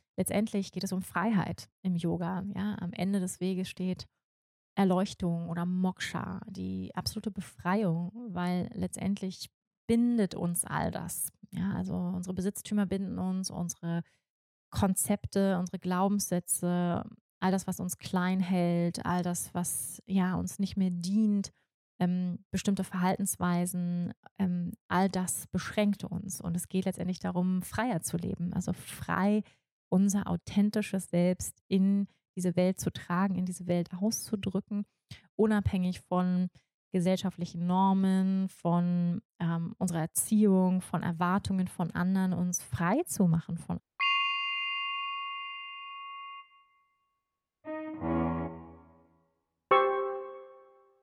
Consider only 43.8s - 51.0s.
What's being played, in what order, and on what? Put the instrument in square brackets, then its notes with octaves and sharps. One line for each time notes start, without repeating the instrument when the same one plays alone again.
[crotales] C#6 C7 D#7 F7
[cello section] D#4
E2 C#4
[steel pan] G4 C5 C#6 E6